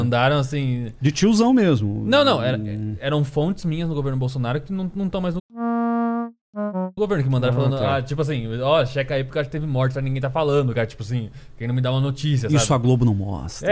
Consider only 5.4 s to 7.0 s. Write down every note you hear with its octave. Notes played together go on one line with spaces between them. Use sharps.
A#3
G#3
F#3